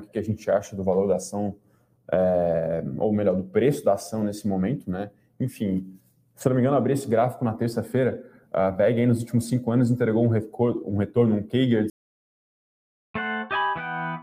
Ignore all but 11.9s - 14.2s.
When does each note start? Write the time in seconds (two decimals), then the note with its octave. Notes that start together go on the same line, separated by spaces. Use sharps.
13.15 A3 A4 C5 F#5
13.51 G4 D#5 G#5 B5
13.76 E3 B3 F#5 G5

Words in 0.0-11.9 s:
O que, que, a gente acha do valor da ação, é, ou melhor, do preço da ação nesse momento, né? Enfim, se não me engano, abri esse gráfico na terça-feira. A VEG, aí, nos últimos cinco anos, entregou um, retorno, um retorno, um CAGR de